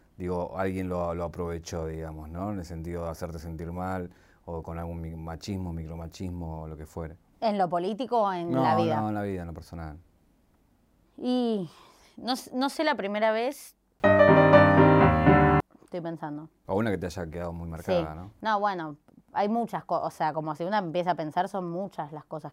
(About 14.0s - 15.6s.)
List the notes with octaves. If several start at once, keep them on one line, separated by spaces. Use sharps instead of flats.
G2 D#5
D5
D#3 G3 C4
D5
G2 D5
D#3 G3 C4
D#2
D3 G3